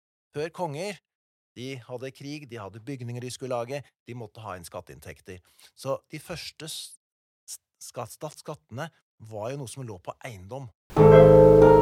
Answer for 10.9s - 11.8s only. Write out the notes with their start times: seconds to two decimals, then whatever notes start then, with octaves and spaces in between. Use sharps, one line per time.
10.96 G#1 A4
11.11 C5 E5
11.62 A#4